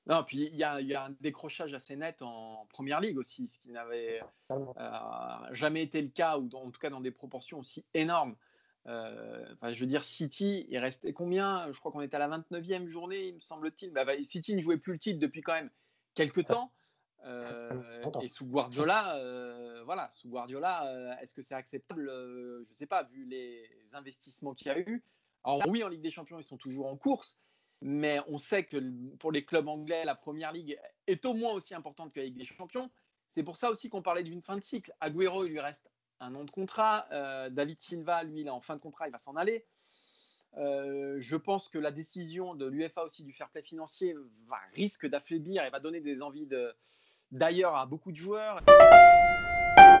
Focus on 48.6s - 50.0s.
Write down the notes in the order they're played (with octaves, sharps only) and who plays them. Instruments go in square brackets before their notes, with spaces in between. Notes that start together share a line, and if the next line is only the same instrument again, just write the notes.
[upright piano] D5
E5
F5
G5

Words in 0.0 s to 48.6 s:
Non, puis il y, a, un décrochage assez net en première ligue aussi, ce qui n'avait jamais été le cas, ou en tout cas dans des proportions aussi énormes euh, je veux dire, City, il restait combien? Je crois qu'on était à la 29e journée, il me semble-t-il. Bah, bah, City ne jouait plus le titre depuis quand même quelques temps. Euh, et sous Guardiola, euh, voilà, sous Guardiola, est-ce que c'est acceptable? Je ne sais pas, vu les investissements qu'il y a eu. Alors oui, en Ligue des Champions, ils sont toujours en course, mais on sait que pour les clubs anglais, la Première Ligue est au moins aussi importante que la Ligue des Champions. C'est pour ça aussi qu'on parlait d'une fin de cycle. Agüero, il lui reste un an de contrat. Euh, David Silva, lui, il est en fin de contrat, il va s'en aller. Euh, je pense que la décision de l'UFA aussi du fair play financier va, risque d'affaiblir et va donner des envies d'ailleurs à beaucoup de joueurs.